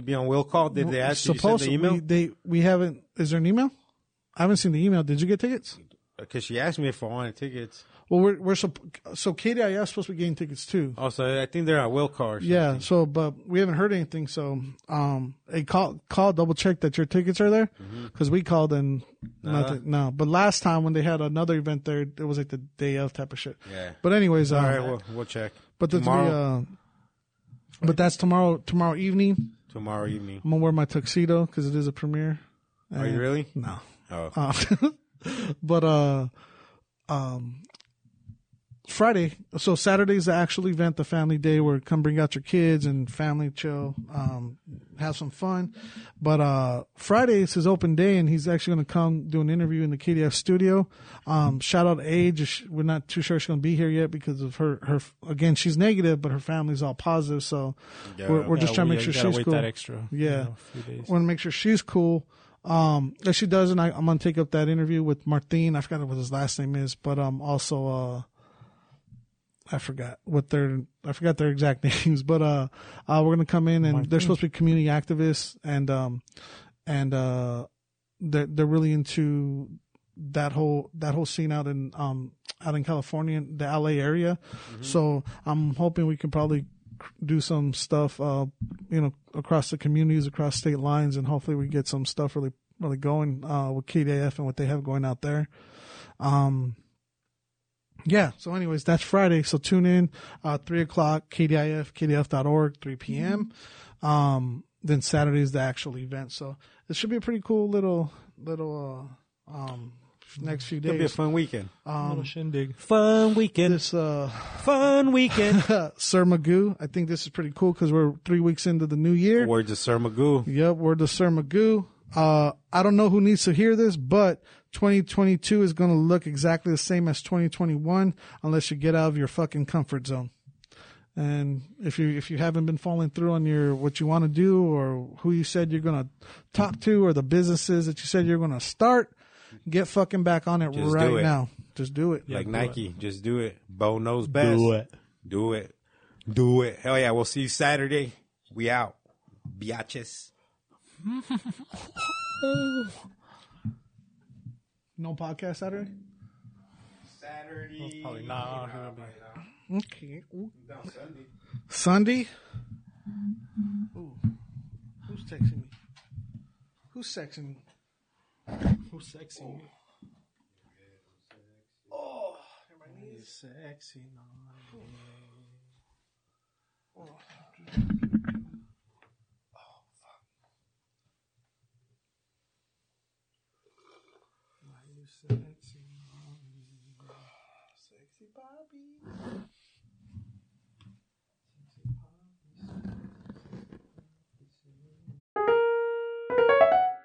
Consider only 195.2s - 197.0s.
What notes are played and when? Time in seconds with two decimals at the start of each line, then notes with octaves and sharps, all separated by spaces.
195.36 G#4
195.48 A#4
196.30 B4
196.38 A#4
196.49 C#5
196.61 E5
196.72 F#5